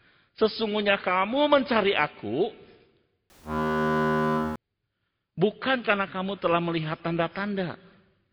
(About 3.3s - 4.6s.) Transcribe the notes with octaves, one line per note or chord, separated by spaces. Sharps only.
D#2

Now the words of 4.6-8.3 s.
bukan karena kamu telah melihat tanda-tanda.